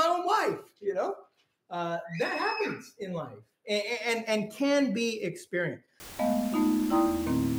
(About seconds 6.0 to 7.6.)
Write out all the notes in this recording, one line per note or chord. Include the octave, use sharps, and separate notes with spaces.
G#3 A3 B3 D#5 F5
A3 B3 D#4 F4
E4 D5 G5 A#5 C6 D#6
E2
A#2 D#3 A3 A#3 C4